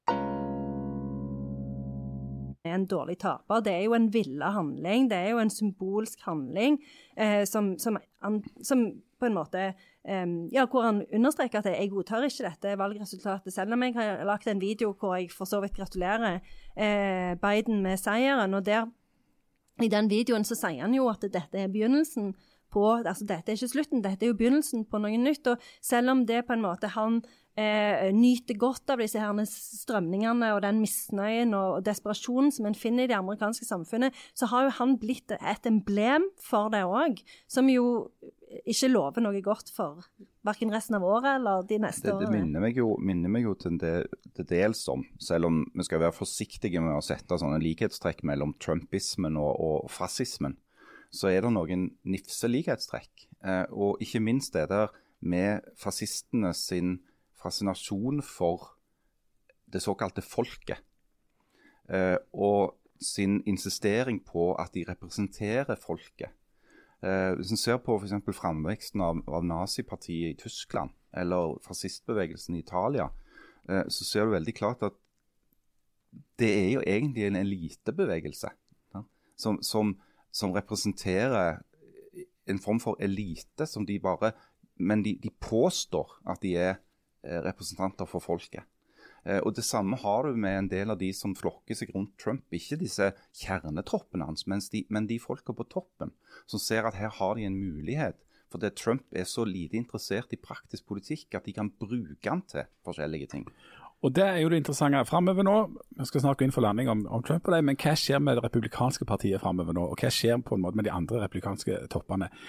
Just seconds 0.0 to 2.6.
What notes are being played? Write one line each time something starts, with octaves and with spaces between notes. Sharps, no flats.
C2 G#3 C#4 F4 B4 A#5